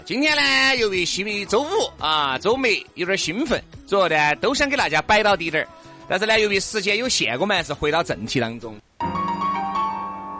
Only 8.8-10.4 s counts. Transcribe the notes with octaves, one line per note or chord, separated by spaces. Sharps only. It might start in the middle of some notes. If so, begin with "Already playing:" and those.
A1 G2 F3 A#5
C#6
A#5
C#6
G5 A#5
A5 C#6